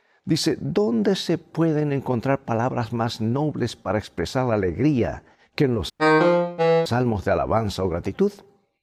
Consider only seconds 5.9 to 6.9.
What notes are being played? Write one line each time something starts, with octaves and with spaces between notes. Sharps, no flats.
D#3
F3
E3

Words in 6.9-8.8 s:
salmos de alabanza o gratitud?